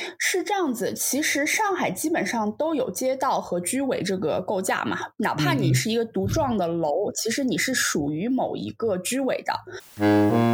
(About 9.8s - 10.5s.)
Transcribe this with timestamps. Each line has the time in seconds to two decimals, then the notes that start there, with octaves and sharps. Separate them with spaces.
10.00 G#2
10.30 A#2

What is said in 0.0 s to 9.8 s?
是这样子。其实上海基本上都有街道和居委这个构架嘛。哪怕你是一个独幢的楼，其实你是属于某一个居委的。